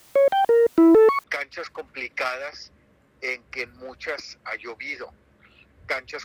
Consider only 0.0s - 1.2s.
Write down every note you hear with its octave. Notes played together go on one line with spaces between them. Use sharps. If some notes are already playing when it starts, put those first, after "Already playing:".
C#5
G5
A#4
E4
A4
C#6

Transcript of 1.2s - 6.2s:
canchas complicadas en que muchas ha llovido. Canchas